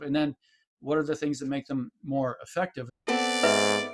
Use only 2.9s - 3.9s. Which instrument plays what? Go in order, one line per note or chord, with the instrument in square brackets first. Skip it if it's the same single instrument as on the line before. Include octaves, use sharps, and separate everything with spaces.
[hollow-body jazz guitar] B3 C4 A4 [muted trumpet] D5
[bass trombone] G#2 [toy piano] B4 E5